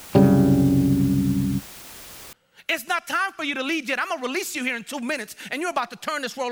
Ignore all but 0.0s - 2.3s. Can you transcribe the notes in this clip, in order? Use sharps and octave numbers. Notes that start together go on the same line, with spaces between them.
C2 F#2 C#3 G3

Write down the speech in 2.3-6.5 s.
It's not time for you to lead yet. I'm gonna release you here in two minutes, and you're about to turn this world